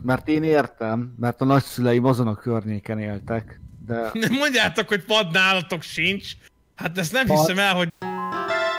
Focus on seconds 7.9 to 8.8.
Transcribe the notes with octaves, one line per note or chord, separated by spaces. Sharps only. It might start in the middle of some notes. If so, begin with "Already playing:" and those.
F#3 G#5 A#5
C6
E4 F4 G4
F4 E5 A5 F6 A6 C7
C6